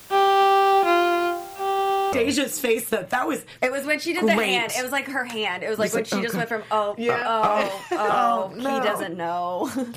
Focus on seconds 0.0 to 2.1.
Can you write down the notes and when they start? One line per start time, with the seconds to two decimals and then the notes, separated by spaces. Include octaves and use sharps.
0.11 G4
0.85 F4
1.58 G4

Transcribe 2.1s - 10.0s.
Deja's face, that that was It was when she did the Great. hand. It was like her hand. It was like It's when like, she just went from oh, oh, oh, he doesn't know.